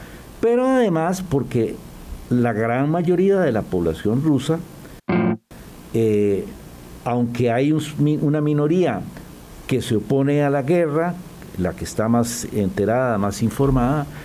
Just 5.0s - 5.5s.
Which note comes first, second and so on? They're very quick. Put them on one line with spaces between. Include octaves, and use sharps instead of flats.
F#2 F3 A2